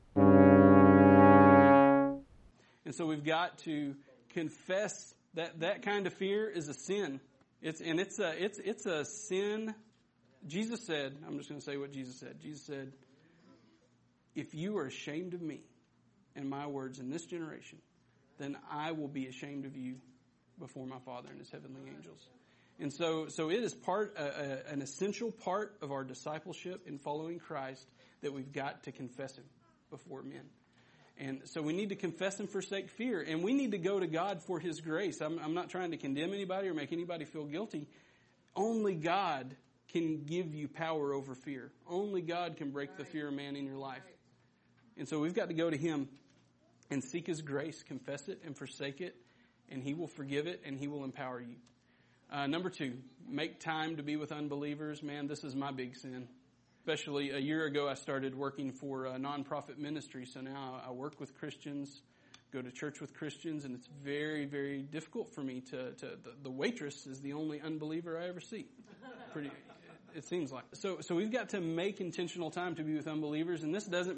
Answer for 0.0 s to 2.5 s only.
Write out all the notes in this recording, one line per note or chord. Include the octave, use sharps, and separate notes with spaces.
G2 C#3 C#4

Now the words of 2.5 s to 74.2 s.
And so we've got to confess that that kind of fear is a sin. It's, and it's a, it's, it's a sin. Jesus said, I'm just going to say what Jesus said. Jesus said, if you are ashamed of me and my words in this generation, then I will be ashamed of you before my Father and His heavenly angels. And so, so it is part, uh, uh, an essential part of our discipleship in following Christ that we've got to confess Him before men. And so we need to confess and forsake fear. And we need to go to God for His grace. I'm, I'm not trying to condemn anybody or make anybody feel guilty. Only God can give you power over fear. Only God can break the fear of man in your life. And so we've got to go to Him and seek His grace, confess it and forsake it, and He will forgive it and He will empower you. Uh, number two, make time to be with unbelievers. Man, this is my big sin. Especially a year ago, I started working for a nonprofit ministry, so now I work with Christians, go to church with Christians, and it's very, very difficult for me to, to the, the waitress is the only unbeliever I ever see. Pretty, it seems like. So, so we've got to make intentional time to be with unbelievers, and this doesn't